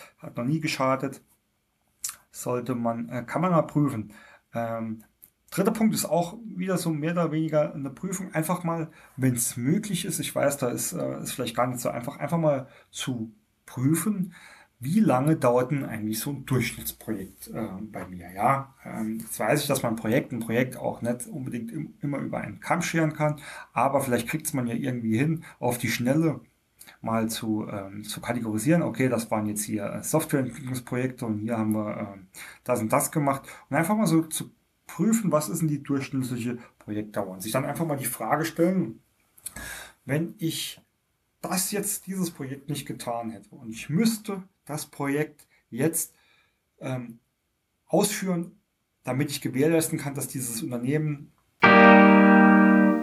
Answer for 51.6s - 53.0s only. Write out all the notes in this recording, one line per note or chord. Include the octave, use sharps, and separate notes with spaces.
G3 A#3 D#4 G4 A#4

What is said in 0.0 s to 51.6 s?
Hat noch nie geschadet sollte man, äh, kann man mal prüfen. Ähm, dritter Punkt ist auch wieder so mehr oder weniger eine Prüfung. Einfach mal, wenn es möglich ist, ich weiß, da ist, äh, vielleicht gar nicht so einfach, einfach mal zu prüfen, wie lange dauert denn eigentlich so ein Durchschnittsprojekt äh, bei mir? Ja, ähm, jetzt weiß ich, dass man Projekt ein Projekt auch nicht unbedingt im, immer über einen Kamm scheren kann, aber vielleicht kriegt es man ja irgendwie hin, auf die Schnelle mal zu, ähm, zu kategorisieren. Okay, das waren jetzt hier äh, Softwareentwicklungsprojekte und hier haben wir äh, das und das gemacht. Und einfach mal so zu prüfen, was ist denn die durchschnittliche Projektdauer und sich dann einfach mal die Frage stellen, wenn ich das jetzt, dieses Projekt nicht getan hätte und ich müsste das Projekt jetzt ähm, ausführen, damit ich gewährleisten kann, dass dieses Unternehmen